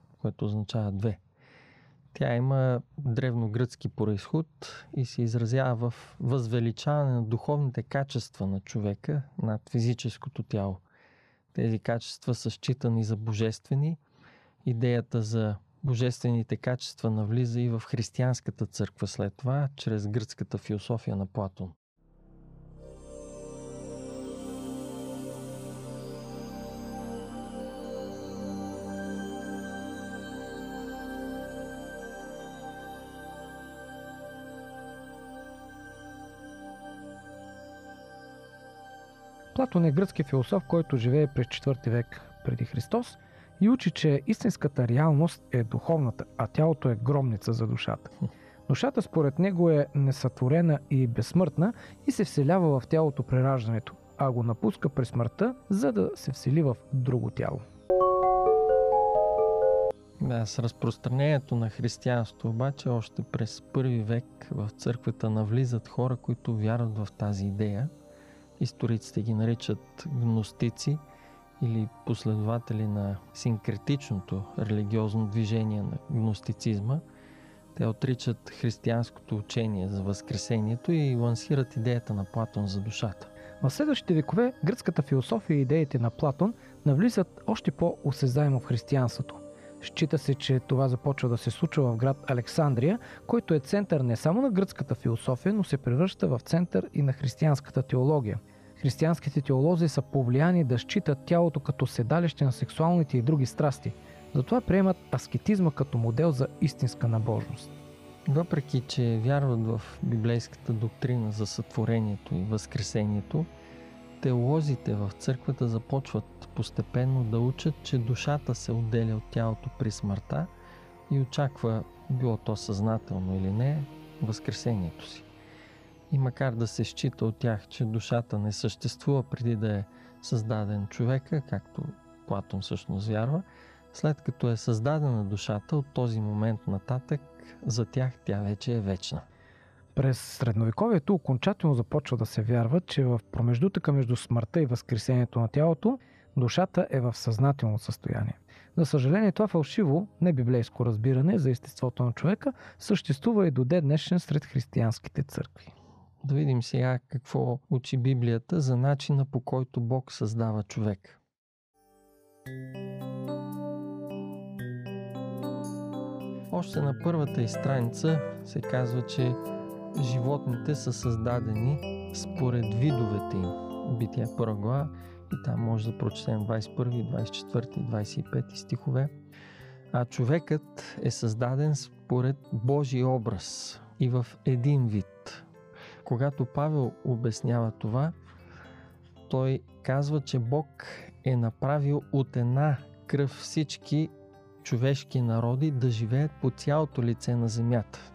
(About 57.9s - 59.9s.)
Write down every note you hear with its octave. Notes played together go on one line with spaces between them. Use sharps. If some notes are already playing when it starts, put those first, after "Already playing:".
Already playing: F#4 C#5 F#5
C#6
F#5
A4
C5
G#5
D#5
A4
C5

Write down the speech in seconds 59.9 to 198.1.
Да, с разпространението на християнство обаче още през първи век в църквата навлизат хора, които вярват в тази идея. Историците ги наричат гностици– или последователи на синкретичното религиозно движение на гностицизма, те отричат християнското учение за Възкресението и лансират идеята на Платон за душата. В следващите векове гръцката философия и идеите на Платон навлизат още по-осезаемо в християнството. Счита се, че това започва да се случва в град Александрия, който е център не само на гръцката философия, но се превръща в център и на християнската теология– Християнските теолози са повлияни да считат тялото като седалище на сексуалните и други страсти. Затова приемат аскетизма като модел за истинска набожност. Въпреки, че вярват в библейската доктрина за сътворението и възкресението, теолозите в църквата започват постепенно да учат, че душата се отделя от тялото при смъртта и очаква, било то съзнателно или не, възкресението си. И макар да се счита от тях, че душата не съществува преди да е създаден човека, както Платон всъщност вярва, след като е създадена душата, от този момент нататък за тях тя вече е вечна. През средновековието окончателно започва да се вярва, че в промеждутъка между смъртта и възкресението на тялото, душата е в съзнателно състояние. За съжаление, това фалшиво, небиблейско разбиране за естеството на човека съществува и до ден днешен сред християнските църкви. Да видим сега какво учи Библията за начина по който Бог създава човек. Още на първата и страница се казва, че животните са създадени според видовете им. Бития първа глава и там може да прочетем 21, 24 и 25 стихове. А човекът е създаден според Божий образ и в един вид. Когато Павел обяснява това, той казва, че Бог е направил от една кръв всички човешки народи да живеят по цялото лице на земята.